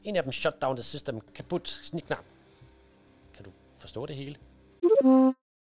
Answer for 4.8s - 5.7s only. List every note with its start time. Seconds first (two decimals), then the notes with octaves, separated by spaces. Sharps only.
4.83 F4
4.90 A4
4.96 C#5
5.03 C4